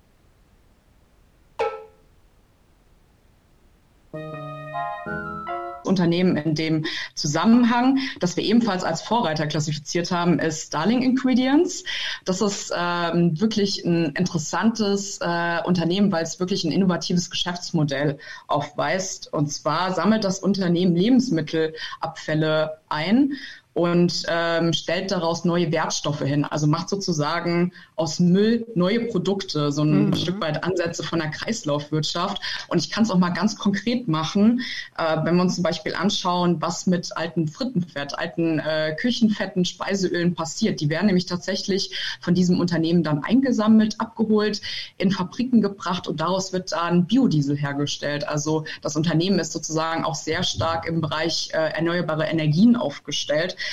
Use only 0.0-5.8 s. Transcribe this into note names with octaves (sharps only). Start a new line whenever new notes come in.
A4 C5 G#5
D#3 D#5
D3 D#6
F5 G#5 C6
D#2 E3 G#3 F6 F#6
E6
F4 C#5 F5 B5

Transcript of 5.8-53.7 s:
Unternehmen in dem Zusammenhang, das wir ebenfalls als Vorreiter klassifiziert haben, ist Starling Ingredients. Das ist ähm, wirklich ein interessantes äh, Unternehmen, weil es wirklich ein innovatives Geschäftsmodell aufweist. Und zwar sammelt das Unternehmen Lebensmittelabfälle ein und ähm, stellt daraus neue Wertstoffe hin. Also macht sozusagen aus Müll neue Produkte, so ein mhm. Stück weit Ansätze von der Kreislaufwirtschaft. Und ich kann es auch mal ganz konkret machen, äh, wenn wir uns zum Beispiel anschauen, was mit alten Frittenfett, alten äh, Küchenfetten, Speiseölen passiert. Die werden nämlich tatsächlich von diesem Unternehmen dann eingesammelt, abgeholt, in Fabriken gebracht und daraus wird dann Biodiesel hergestellt. Also das Unternehmen ist sozusagen auch sehr stark im Bereich äh, erneuerbare Energien aufgestellt.